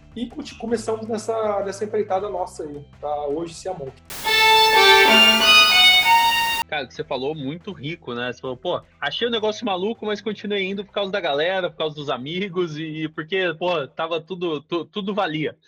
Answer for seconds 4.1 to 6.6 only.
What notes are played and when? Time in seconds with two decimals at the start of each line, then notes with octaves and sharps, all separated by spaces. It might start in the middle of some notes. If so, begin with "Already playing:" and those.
4.25 A4 A5
4.75 G4 A4
5.08 A3 F6
5.41 D#6 F#6
5.72 F#5
6.05 A#5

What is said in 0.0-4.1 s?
E começamos nessa, nessa empreitada nossa aí, pra hoje ser a monte.